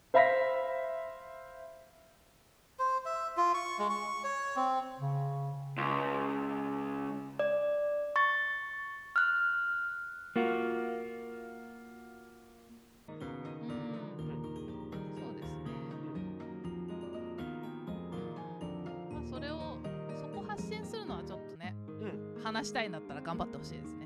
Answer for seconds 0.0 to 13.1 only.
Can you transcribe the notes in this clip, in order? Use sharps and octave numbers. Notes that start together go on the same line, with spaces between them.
C5 E5 F5 B5 A#6 B6
C5
E5
F4
C#6
G#3
C#6
C#5
C4
C#3
C#2
D5
C#6 A6
F6 F#6
A#3 F4 F#4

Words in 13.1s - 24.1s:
うん。そうですね。まあそれをそこ発信するのはちょっとねうん。話したいんだったら頑張ってほしいですね。